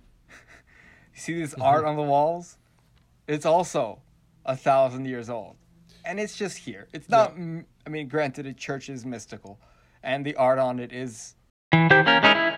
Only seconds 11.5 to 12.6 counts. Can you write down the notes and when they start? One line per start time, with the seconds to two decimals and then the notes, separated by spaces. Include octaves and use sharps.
11.73 E3
11.90 D#3 G4 C5 G5 G6
12.06 A#3 C#4 A#4
12.23 G#3 C#4 D#4 E4 A#4
12.35 E4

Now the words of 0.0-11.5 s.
you see this art on the walls? It's also a thousand years old, and it's just here. It's not. I mean, granted, a church is mystical, and the art on it is